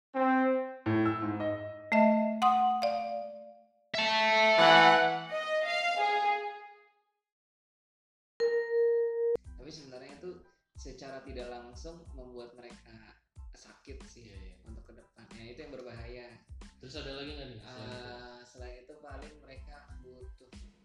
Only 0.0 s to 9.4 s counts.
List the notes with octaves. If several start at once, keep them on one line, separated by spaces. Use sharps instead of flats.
C4
A2
E6
G#2
D#5
A3 D#5 E5
F#5 C6 D#6
D5 F5
E5 A5
E3 F#5
D#5
F5
G#4
A#4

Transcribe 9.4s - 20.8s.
tapi sebenarnya itu secara tidak langsung membuat mereka sakit sih Iya, iya. untuk ke depan. Ya itu yang berbahaya. Terus ada lagi nggak nih? selain itu? Eh, selain itu paling mereka butuh